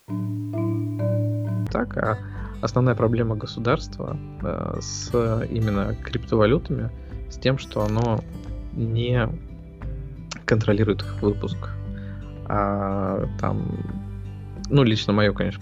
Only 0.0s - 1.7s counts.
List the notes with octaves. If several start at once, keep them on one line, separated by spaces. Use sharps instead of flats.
A2 F#3 D4
A2 F#3 D4 E4 E5
A2 F#3 D4 D5
A2 F#3 D4